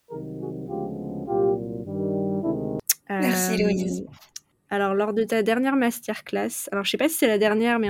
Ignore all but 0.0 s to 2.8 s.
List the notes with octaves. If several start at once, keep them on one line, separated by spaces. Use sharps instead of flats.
C2 C3 D#3 F#3 G#4 A#4
F#4 G#4
D2 C#3 F3 G#3 B3 F4 G4
C2 A#2 F#3 F4 G4
G2 D#3 G3
D2 C3 D#3 G#3 D4 E4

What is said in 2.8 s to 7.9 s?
Merci Louise. Alors lors de ta dernière masterclass, alors je sais pas si c'est la dernière, mais